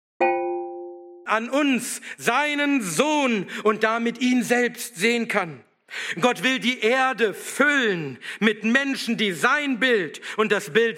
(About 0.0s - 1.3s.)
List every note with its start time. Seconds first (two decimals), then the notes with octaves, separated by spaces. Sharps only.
0.20 F4 C5 G5 A5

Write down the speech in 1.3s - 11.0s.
an uns seinen Sohn und damit ihn selbst sehen kann. Gott will die Erde füllen mit Menschen, die sein Bild und das Bild